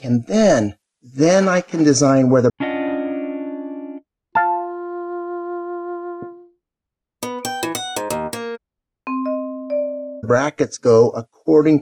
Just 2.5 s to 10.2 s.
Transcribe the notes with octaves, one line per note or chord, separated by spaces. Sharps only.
C#4 D4 F4 D#5 E5 F#5
F4 F5 A5
B3
G5
E3
F#5
G#2
D#2
A#3
C4
D#5
D5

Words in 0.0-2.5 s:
And then, then I can design where the